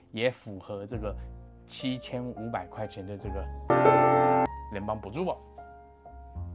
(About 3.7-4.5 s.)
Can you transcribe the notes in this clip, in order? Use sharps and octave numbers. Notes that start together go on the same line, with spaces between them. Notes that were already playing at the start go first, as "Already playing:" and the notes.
Already playing: C3 F3 D4 F4 G4 A4
A4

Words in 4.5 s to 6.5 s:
联邦补助哦。